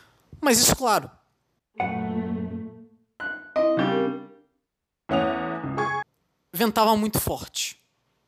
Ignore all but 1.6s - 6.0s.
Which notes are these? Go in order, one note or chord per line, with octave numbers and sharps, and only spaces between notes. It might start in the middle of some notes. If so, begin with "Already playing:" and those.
F#2 A#2 A3 B4 F#5
F#6
C4 E4 D#5
C#3 G3 C4 G4
D4 A#4
E2 A3 C#4 F#5 D#6 F7
C#2
G#4 C#6 G#6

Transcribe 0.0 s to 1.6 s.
Mas isso, claro,